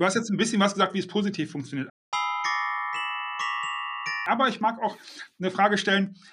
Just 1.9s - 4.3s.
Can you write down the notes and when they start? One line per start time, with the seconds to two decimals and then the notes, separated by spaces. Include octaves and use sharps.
2.13 G#5 B5 D#6 E6 C7 G7
2.44 C#6 D6 A6 A#6 C7 C#7
2.93 B6 E7 F#7
3.39 C#6 D6 A#6 B6 F7
3.63 F7
4.06 A6 A#6 D7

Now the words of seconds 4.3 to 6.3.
Aber ich mag auch eine Frage stellen,